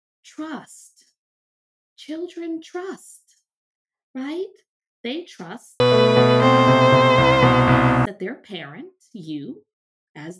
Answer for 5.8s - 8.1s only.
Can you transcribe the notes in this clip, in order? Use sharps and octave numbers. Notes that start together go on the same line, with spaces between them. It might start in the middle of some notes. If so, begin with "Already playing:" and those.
Already playing: B2 B4
A3
B2
C4 C5
C3
C3
C2
B2
C2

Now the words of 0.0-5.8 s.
trust. Children trust, right? They trust